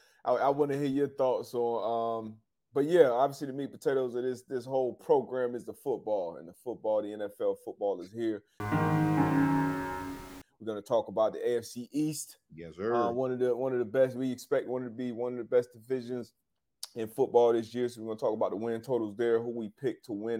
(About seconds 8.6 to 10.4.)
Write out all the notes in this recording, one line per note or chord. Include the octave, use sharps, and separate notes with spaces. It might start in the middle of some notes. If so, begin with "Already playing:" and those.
Already playing: G#2
D#3
F#2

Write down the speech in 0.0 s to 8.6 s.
I, I want to hear your thoughts on. Um, but yeah, obviously the meat potatoes of this this whole program is the football, and the football, the NFL football is here.